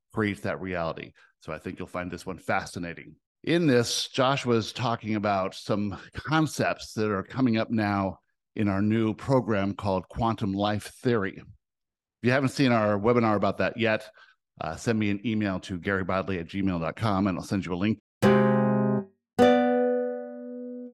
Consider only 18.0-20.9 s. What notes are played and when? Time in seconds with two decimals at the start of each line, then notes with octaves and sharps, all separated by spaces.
18.22 C3 G#3 F#4 G4
19.39 B3 D5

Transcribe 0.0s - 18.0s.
creates that reality. So I think you'll find this one fascinating. In this, Josh was talking about some concepts that are coming up now in our new program called Quantum Life Theory. If you haven't seen our webinar about that yet, uh, send me an email to garybodley at gmail.com and I'll send you a link